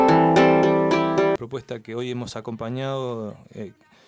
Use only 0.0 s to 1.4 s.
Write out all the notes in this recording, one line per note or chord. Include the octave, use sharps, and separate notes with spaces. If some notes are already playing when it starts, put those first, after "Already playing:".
Already playing: G3 C4 A4
E3
G3 C4 A4
G3
E4 G4
G3